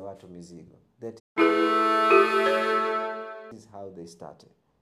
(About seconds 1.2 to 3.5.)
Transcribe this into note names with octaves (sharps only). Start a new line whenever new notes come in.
A3 E4 G#4 B4
F4 G4 A4
C#5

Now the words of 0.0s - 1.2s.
watu mizigo. That